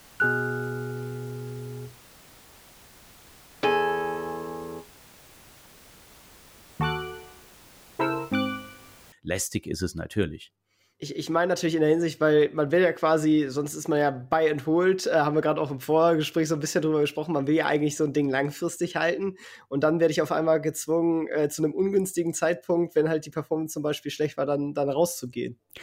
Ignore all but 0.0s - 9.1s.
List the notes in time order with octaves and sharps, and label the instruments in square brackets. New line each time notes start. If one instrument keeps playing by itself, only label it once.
[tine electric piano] B2 G#4 F6 [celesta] F#6
[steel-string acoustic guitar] E2 A4 G#5
[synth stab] D#2 F#4 A4 D6 F#6
C#3 E4 A4 A#4 C5 E6
G#2 C4 D6 F#6